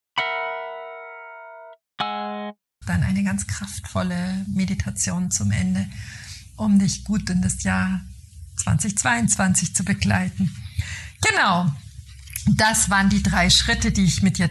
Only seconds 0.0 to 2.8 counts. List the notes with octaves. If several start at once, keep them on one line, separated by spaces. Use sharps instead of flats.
A#4 E5 F#5 B5
G#3 F#5 G#5 E6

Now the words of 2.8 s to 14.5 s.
dann eine ganz kraftvolle Meditation zum Ende, um dich gut in das Jahr 2022 zu begleiten. Genau. Das waren die drei Schritte, die ich mit dir